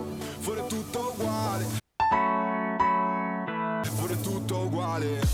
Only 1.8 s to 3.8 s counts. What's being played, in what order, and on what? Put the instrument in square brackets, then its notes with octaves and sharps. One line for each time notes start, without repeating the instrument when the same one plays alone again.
[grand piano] A5
[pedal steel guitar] F#3 A3 C#4 F#4 [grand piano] B5
[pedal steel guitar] F#3 A3 C#4 F#4 [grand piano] B5
[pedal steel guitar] E3 A3 E4 B4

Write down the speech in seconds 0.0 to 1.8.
Fuori tutto uguale